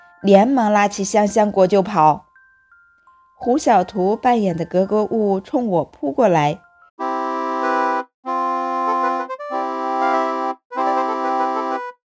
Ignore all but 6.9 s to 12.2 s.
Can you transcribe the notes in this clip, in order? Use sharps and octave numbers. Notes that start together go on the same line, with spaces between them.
C4 E4 G4
B4
C4 F4
A4
B4
B4
C5
D5
C4 E4 G4
F5
E5
B4
C4 E4 G4 C5
D5
C5
A4
B4
B4
A4
B4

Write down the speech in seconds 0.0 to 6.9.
连忙拉起香香果就跑。胡小图扮演的格格巫冲我扑过来，